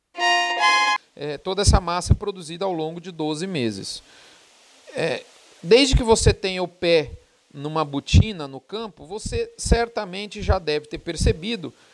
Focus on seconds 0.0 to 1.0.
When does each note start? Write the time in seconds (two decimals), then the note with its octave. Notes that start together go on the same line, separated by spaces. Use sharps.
0.17 F4 A#5
0.58 G#5 C6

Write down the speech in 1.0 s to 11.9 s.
é, toda essa massa é produzida ao longo de 12 meses. É, desde que você tenha o pé numa botina no campo, você certamente já deve ter percebido